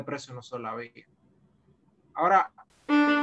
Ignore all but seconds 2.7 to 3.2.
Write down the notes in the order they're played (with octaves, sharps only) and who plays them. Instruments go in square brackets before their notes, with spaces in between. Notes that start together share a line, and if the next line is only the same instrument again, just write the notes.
[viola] D4